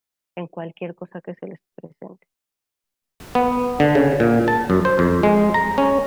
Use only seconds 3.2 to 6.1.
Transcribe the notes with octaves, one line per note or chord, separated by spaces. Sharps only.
B3
D3
C#3
A#2
A5
F#2
C5
F2
G#3
A#5
C#4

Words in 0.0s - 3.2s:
en cualquier cosa que se les presente.